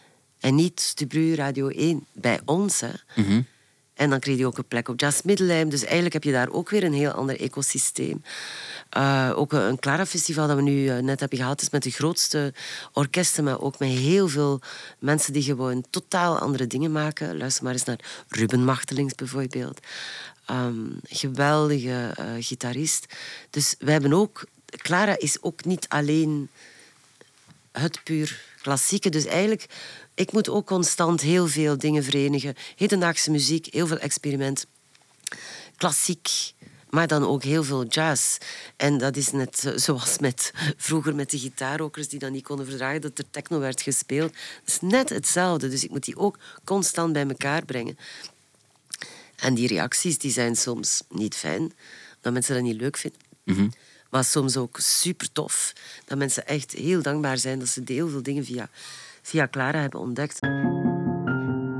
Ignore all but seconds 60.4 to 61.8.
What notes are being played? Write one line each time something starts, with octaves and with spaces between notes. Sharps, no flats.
C#3 G#6
F3
F3
F3
C3 F6
C3